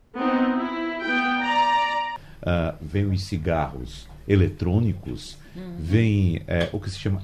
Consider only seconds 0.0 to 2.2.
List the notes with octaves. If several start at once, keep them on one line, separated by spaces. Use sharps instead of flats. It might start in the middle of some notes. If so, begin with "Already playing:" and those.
B3 C4 D#4
E4
B3 G5
D5 A#5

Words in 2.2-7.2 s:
Uh, vem os cigarros eletrônicos, uhum. vem é, o que se chama.